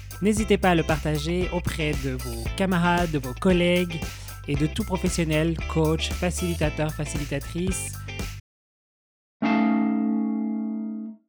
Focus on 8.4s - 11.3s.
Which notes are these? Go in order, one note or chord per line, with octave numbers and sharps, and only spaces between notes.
A3 C#4 D#4 F5 A5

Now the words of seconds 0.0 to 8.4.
n'hésitez pas à le partager auprès de vos camarades, de vos collègues et de tout professionnel, coach, facilitateur, facilitatrice,